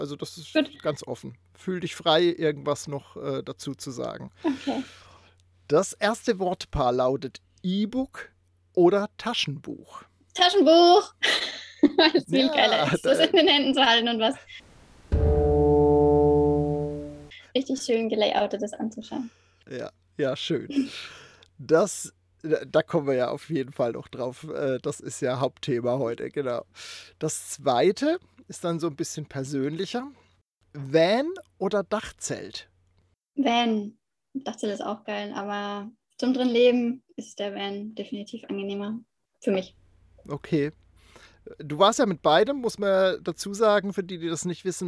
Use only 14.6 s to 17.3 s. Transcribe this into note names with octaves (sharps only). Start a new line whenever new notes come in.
D#2 D3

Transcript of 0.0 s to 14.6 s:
Also das ist Gut. ganz offen. Fühl dich frei, irgendwas noch äh, dazu zu sagen. Okay. Das erste Wortpaar lautet E-Book oder Taschenbuch. Taschenbuch! Weil es viel ja, geiler ist, das in den Händen zu halten und was